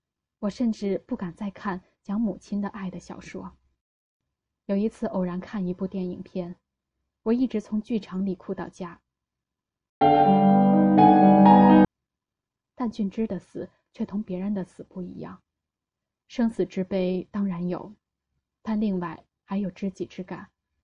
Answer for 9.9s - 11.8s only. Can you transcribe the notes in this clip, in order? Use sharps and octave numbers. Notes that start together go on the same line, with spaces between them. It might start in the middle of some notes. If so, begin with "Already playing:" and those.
D3 F5 G5
G3
B3
D#4
D3 F#5 G#5
G3
B3 G#5 A#5
D#4